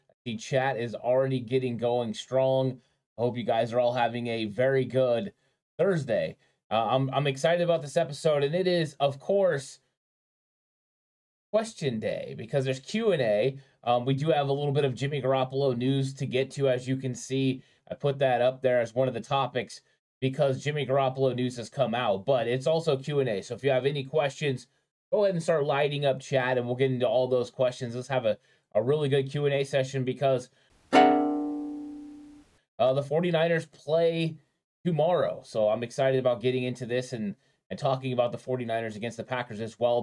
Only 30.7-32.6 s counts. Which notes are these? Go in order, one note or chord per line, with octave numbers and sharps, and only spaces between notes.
C4 D4 G#4 A#4 E5 F#5